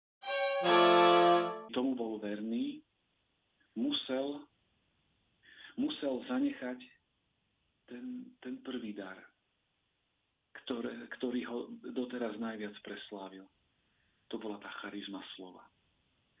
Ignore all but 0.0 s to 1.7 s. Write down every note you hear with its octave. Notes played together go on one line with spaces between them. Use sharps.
C#5 G5
F3 A3 D5 G#6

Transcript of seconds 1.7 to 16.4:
tomu bol verný, musel, musel zanechať ten, ten prvý dar, ktoré, ktorý ho doteraz najviac preslávil. To bola tá charizma slova.